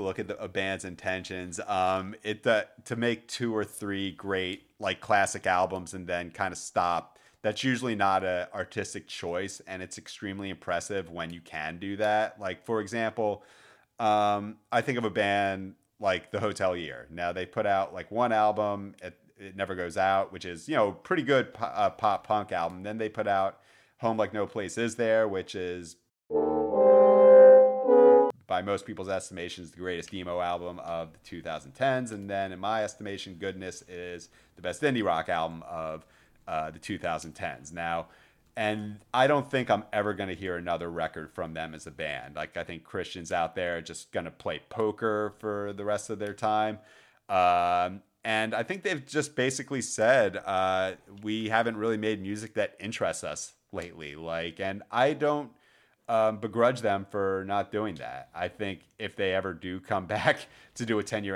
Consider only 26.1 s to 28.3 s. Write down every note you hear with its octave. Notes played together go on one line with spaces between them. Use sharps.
D#2 A4
G3 G#3 C4 C5
B3 C#4 G#4 B4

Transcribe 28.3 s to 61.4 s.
by most people's estimations the greatest emo album of the 2010s, and then in my estimation, Goodness is the best indie rock album of uh, the 2010s. Now. And I don't think I'm ever going to hear another record from them as a band. Like, I think Christians out there are just going to play poker for the rest of their time. Um, and I think they've just basically said uh, we haven't really made music that interests us lately. Like, and I don't um, begrudge them for not doing that. I think if they ever do come back to do a 10 year